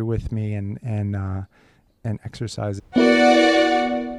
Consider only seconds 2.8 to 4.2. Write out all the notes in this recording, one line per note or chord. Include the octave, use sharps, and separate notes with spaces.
B3 E4 F#4 A#4 D5 F#5